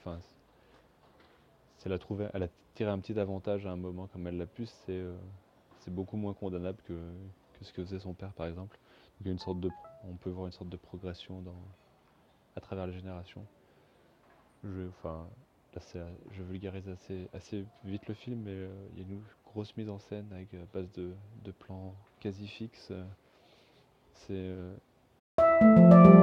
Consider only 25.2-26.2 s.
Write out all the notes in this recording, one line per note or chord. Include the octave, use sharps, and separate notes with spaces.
E5
A3
F3
D5
G3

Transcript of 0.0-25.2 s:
enfin, si elle a trouvé, elle a tiré un petit avantage à un moment comme elle l'a pu, c'est beaucoup moins condamnable que, que ce que faisait son père par exemple. il y a une sorte de on peut voir une sorte de progression à travers les générations. Je, vulgarise assez, vite le film, mais euh, il y a une grosse mise en scène avec à base de, plans quasi fixes. Euh,